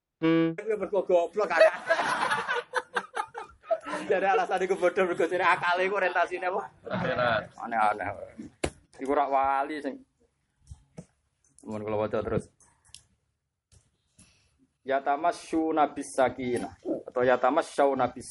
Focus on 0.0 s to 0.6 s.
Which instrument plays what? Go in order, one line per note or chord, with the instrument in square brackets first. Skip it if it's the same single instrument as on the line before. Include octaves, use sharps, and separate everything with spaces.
[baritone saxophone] E3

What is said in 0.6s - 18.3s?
iku mergo goblok kan. Jadi alasan iku bodoh mergo jare akale iku orientasine apa? Akhirat. Aneh-aneh. Iku rak wali sing Mun kula waca terus yatamasyuna bis sakinah atau yatamasyuna bis